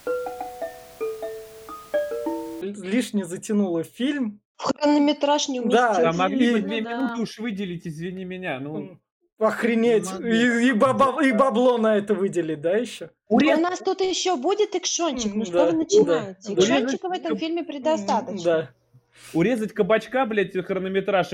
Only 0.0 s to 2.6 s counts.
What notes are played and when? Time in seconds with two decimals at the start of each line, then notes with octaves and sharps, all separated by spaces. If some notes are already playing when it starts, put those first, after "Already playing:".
0.07 B4
0.26 F#5
0.41 F#5
0.62 E5
1.01 A4
1.22 E5
1.69 D#6
1.94 D5
2.11 A#4
2.26 E4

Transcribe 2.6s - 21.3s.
лишне затянуло фильм. В хронометраж не Да, уместился. Да, могли бы две да. минуты уж выделить, извини меня. Ну, Охренеть. И, и баба- и бабло на это выделить, да, еще? У нас тут еще будет экшончик, ну что да, вы начинаете? да. Экшончика в этом фильме предостаточно. Да. урезать кабачка, блядь, хронометраж